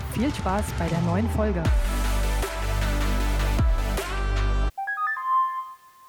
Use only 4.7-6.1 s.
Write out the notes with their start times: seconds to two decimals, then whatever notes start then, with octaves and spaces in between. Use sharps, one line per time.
4.77 G5
4.87 G#6
4.97 D#6
5.07 A6
5.17 C6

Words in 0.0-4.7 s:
Viel Spaß bei der neuen Folge.